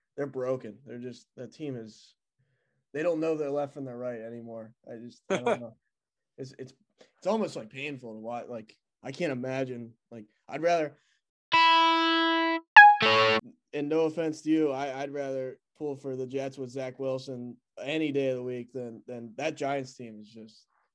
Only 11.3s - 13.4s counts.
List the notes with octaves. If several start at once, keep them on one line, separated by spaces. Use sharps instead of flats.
E4
G#5
A3 C#5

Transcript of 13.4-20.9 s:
and no offense to you, I, I'd rather pull for the Jets with Zach Wilson any day of the week than than that Giants team is just